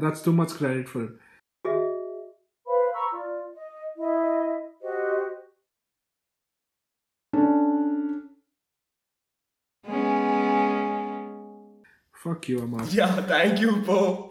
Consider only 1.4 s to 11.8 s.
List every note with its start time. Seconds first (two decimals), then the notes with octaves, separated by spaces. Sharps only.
1.65 F#4 G#4 D#5 E5
2.67 B4 C5 F5 B5
2.94 A#5 B5 C#6 E6
3.12 F4 D5
3.54 D#5
3.96 E4 D#5
4.81 F#4 G4 C5 D#5
7.33 C#4 D4 A4
9.86 G#3 B3 C#4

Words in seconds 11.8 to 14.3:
Fuck you, Amar. Yeah, thank you, Poe.